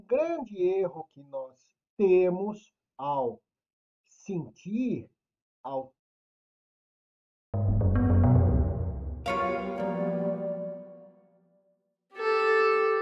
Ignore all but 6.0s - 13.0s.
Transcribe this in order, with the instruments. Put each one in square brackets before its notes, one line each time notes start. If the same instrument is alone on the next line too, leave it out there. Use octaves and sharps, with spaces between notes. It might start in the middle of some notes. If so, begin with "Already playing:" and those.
[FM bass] G#2
E1
F#2
B3
F#2
B2
F2
C#2
[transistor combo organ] F#3 G3 B3 [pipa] F4 C#5 F5 [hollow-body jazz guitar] A#4 C6
[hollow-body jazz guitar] F3 A#3 [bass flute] D5
[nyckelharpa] G4 A4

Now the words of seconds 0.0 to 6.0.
grande erro que nós temos ao sentir, ao